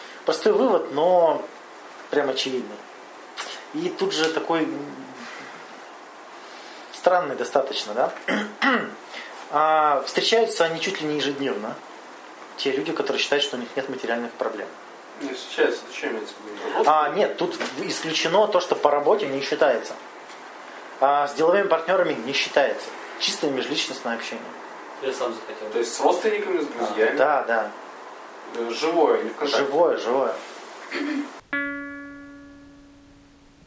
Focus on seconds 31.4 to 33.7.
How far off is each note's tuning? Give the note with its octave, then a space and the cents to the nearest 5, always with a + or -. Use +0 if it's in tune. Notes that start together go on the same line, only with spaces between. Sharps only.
C#4 +35